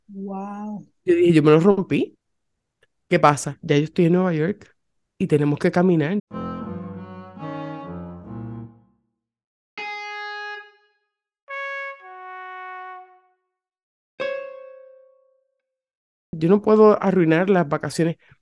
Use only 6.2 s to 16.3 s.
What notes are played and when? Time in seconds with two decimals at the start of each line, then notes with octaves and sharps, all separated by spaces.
6.31 F1 C4
6.64 G2 F3
6.95 F#3
7.38 D#3 C#4
7.85 F2
8.24 C2 A#2
9.78 G#4
11.50 C#5
12.03 F#4
14.20 C5 C#5